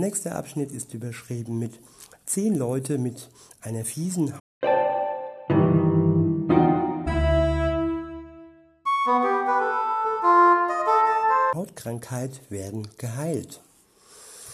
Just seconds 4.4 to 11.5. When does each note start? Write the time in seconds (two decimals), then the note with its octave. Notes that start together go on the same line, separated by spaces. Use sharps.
4.63 C5 D5 G5 A5
5.50 G2 D#3 E3
6.49 E2 D#4 F4 F#4 F#5 G5
7.06 D2 E4
8.86 C#6
9.07 B3
9.23 G4
9.47 B4
9.60 A4
10.05 A4
10.23 F4
10.69 D#5
10.87 A4
11.06 A5
11.29 C5